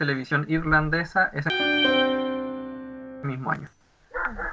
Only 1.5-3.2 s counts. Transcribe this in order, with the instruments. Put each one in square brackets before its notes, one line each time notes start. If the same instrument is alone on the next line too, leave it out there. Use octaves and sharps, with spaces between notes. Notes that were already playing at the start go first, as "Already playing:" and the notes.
Already playing: [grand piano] F#4 [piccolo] G5
[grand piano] D4
C4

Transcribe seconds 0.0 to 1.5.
televisión irlandesa ese